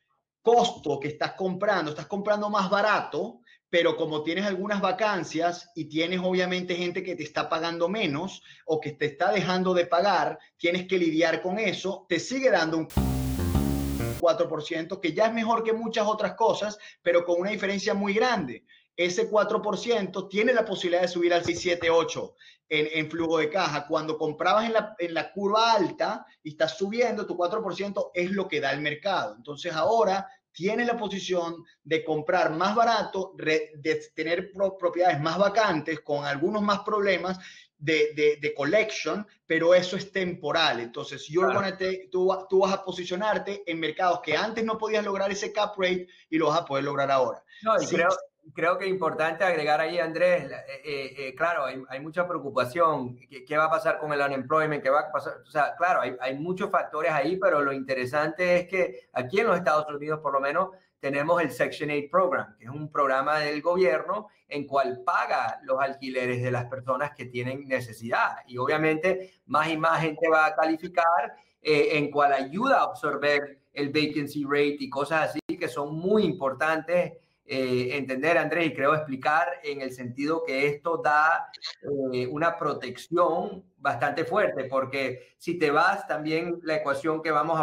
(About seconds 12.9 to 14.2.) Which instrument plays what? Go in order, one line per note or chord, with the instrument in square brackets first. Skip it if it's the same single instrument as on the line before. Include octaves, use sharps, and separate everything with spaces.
[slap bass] C2
F2
C#2
A#2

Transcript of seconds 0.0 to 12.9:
costo que estás comprando, estás comprando más barato, pero como tienes algunas vacancias y tienes obviamente gente que te está pagando menos o que te está dejando de pagar, tienes que lidiar con eso, te sigue dando un